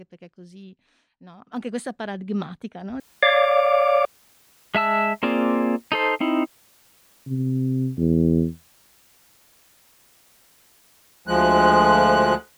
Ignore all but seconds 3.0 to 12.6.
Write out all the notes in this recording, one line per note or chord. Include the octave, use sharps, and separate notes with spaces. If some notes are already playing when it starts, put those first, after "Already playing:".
C#5 D5 F5 D6
G#3 E5 A5 E6
A#3 C4 F4 G#4 D5
D#4 A4 C5
C4 D#4 E4
C3
E2
D2 F3 G#3 F#6